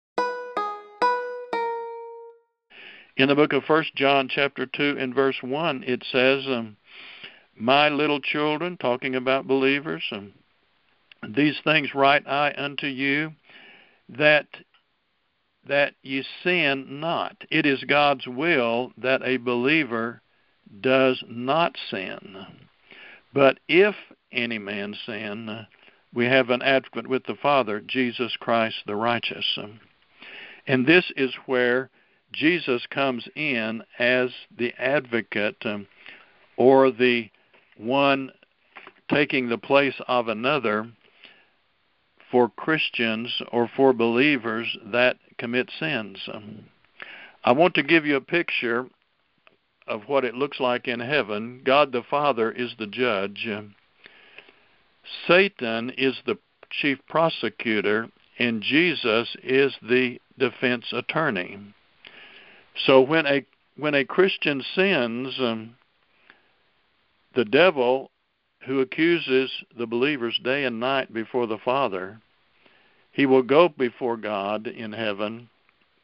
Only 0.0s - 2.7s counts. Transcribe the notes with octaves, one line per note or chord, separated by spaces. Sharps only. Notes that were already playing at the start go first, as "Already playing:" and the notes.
B4
G#4
B4
A#4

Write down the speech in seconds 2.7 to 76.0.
in the book of First John chapter 2 and verse 1 it says um, my little children talking about believers these things write I unto you, that that ye sin not. It is God's will that a believer does not sin. But if any man sin, we have an advocate with the Father, Jesus Christ the righteous. And this is where Jesus comes in as the advocate um, or the one taking the place of another for Christians or for believers that commit sins. Um, I want to give you a picture of what it looks like in heaven. God the Father is the judge. Satan is the chief prosecutor, and Jesus is the defense attorney. So when a when a Christian sins, um, the devil who accuses the believers day and night before the Father he will go before God in heaven